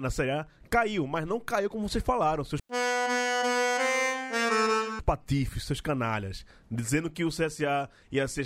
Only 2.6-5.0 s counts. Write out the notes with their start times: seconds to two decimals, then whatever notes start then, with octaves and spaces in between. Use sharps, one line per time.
2.72 B3
3.08 B3
3.43 B3
3.79 C4
4.32 A#3
4.50 A3
4.68 A3